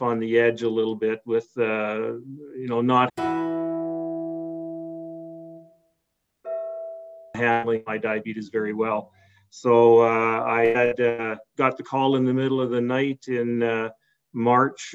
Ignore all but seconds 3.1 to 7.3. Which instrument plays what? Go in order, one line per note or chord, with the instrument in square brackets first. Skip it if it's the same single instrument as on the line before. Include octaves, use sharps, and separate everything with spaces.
[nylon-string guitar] E3 F#4 B4 E5
[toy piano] G4 A#4 B4 E5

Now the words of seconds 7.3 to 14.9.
handling my diabetes very well. So uh, I had uh, got the call in the middle of the night in uh, March